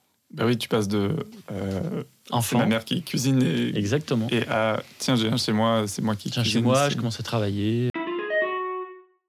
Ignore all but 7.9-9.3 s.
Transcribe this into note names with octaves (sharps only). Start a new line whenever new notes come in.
E4
F4
G#4
D#5
F#4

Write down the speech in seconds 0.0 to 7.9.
Bah oui, tu passes de. euh, Enfant. ma mère qui cuisine et, Exactement. et à. Tiens, j'ai un chez moi, c'est moi qui Tiens, cuisine. chez moi, je commence à travailler.